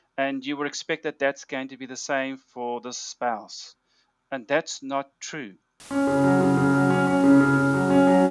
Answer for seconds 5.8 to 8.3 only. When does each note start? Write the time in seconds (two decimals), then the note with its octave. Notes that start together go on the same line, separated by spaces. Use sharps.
5.91 C#4
6.07 C#3
6.24 F#3
6.41 C#3
6.57 C#3
6.74 F#3
6.90 C#4
7.07 C#4
7.24 C#3
7.40 C#3
7.57 C#3
7.74 F#3
7.90 C#4
8.07 F#3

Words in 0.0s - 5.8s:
and you would expect that that's going to be the same for the spouse. And that's not true.